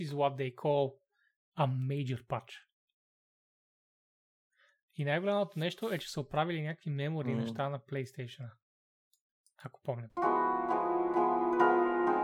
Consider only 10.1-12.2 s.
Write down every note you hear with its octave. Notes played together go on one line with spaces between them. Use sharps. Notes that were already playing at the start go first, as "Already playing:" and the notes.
F4
F3 G#3 B3 E4 F#4
F3 G#3 B3 E4
F3 G#3 B3 E4
B4
F3 G#3 B3 E4 A#4
G#3 C4 D#4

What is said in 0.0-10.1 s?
is what they call a major patch. И най-голямото нещо е, че са оправили някакви мемори Мгм. неща на PlayStation. Ако помня